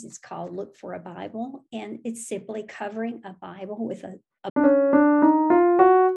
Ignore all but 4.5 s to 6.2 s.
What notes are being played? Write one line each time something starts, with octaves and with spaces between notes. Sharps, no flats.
D4
C#4
D4
D#4
F4
F#4